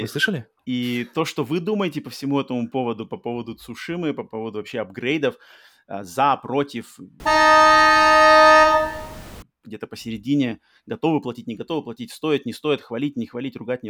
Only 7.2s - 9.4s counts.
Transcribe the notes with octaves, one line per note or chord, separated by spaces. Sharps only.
D#4 D#5 A5 A#5